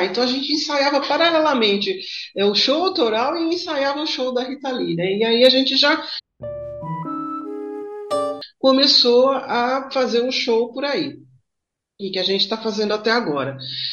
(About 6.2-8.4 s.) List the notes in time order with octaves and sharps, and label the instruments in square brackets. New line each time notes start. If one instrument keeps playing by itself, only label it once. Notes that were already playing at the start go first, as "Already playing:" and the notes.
[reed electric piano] D2 A#2 D5
[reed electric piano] D#3 E3 [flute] B5
[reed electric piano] C#4 D#4 [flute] E6
[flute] G#4
[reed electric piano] C#4 A4 G5 [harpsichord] D5